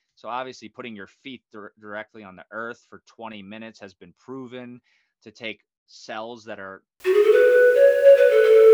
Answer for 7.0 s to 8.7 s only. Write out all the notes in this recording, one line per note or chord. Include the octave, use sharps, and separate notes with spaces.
F#4
G#4
A4
B4
C#5
C#5
B4
A4
A4